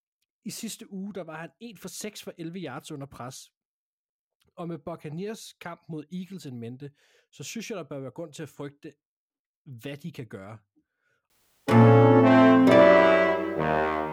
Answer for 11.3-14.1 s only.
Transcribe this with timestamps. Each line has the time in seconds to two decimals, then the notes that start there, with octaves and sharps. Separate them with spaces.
11.69 F2 A#2 C#4 D4 A4
12.23 A3 C4
12.67 F#2 G3 E4 D5
13.57 D#2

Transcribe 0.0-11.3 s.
I sidste uge, der var han 1 for 6 for 11 yards under pres. Og med Buccaneers kamp mod Eagles en mente, så synes jeg, der bør være grund til at frygte, hvad de kan gøre.